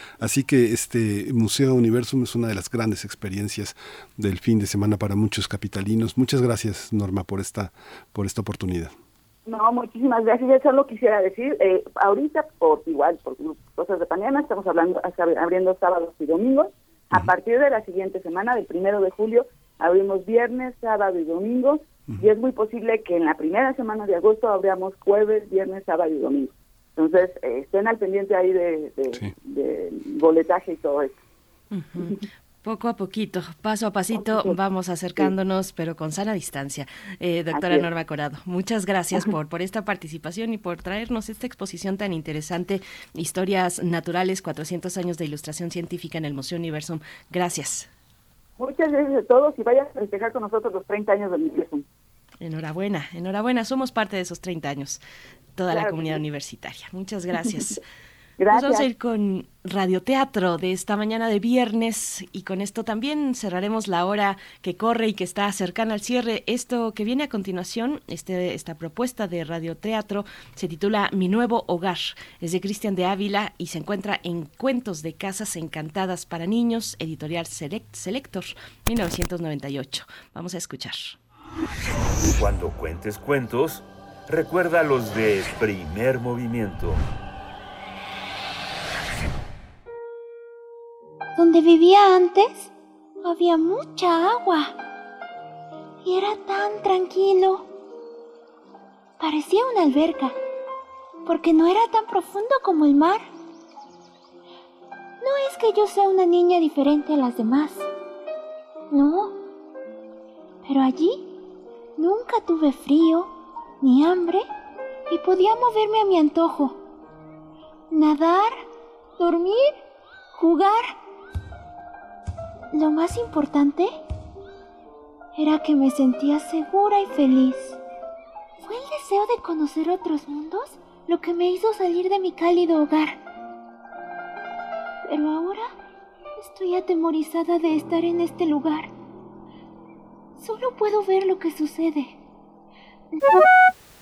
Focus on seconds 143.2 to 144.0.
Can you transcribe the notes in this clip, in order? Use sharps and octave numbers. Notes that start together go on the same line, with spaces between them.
C#5
A5
F#4
D#5
F#5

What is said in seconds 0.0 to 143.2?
Así que este Museo Universum es una de las grandes experiencias del fin de semana para muchos capitalinos. Muchas gracias Norma por esta por esta oportunidad. No, muchísimas gracias. Eso solo quisiera decir, eh, ahorita, por igual, por cosas de pandemia, estamos hablando, abriendo sábados y domingos. A partir de la siguiente semana, del primero de julio, abrimos viernes, sábado y domingo. Y es muy posible que en la primera semana de agosto abramos jueves, viernes, sábado y domingo. Entonces, eh, estén al pendiente ahí de, de, boletaje y todo eso. Poco a poquito, paso a pasito, vamos acercándonos, pero con sana distancia. Eh, doctora Norma Corado, muchas gracias por, por esta participación y por traernos esta exposición tan interesante, Historias Naturales, 400 años de ilustración científica en el Museo Universum. Gracias. Muchas gracias a todos y vayan a festejar con nosotros los 30 años del Universum. Enhorabuena, enhorabuena, somos parte de esos 30 años, toda la comunidad universitaria. Muchas gracias. Gracias. vamos a ir con radioteatro de esta mañana de viernes y con esto también cerraremos la hora que corre y que está cercana al cierre. Esto que viene a continuación, este, esta propuesta de radioteatro se titula Mi nuevo hogar. Es de Cristian de Ávila y se encuentra en Cuentos de Casas Encantadas para Niños, editorial Select, Selector, 1998. Vamos a escuchar. Cuando cuentes cuentos, recuerda los de primer movimiento. Donde vivía antes había mucha agua y era tan tranquilo. Parecía una alberca, porque no era tan profundo como el mar. No es que yo sea una niña diferente a las demás. No. Pero allí nunca tuve frío ni hambre y podía moverme a mi antojo. Nadar, dormir, jugar lo más importante era que me sentía segura y feliz. Fue el deseo de conocer otros mundos lo que me hizo salir de mi cálido hogar. Pero ahora estoy atemorizada de estar en este lugar. Solo puedo ver lo que sucede.